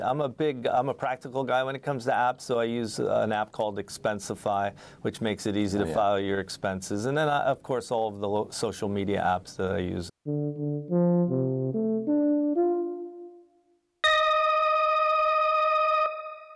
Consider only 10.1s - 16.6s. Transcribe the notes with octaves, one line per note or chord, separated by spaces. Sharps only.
D3
D3
F3
C3
A3
D4
F4
D#5 D#6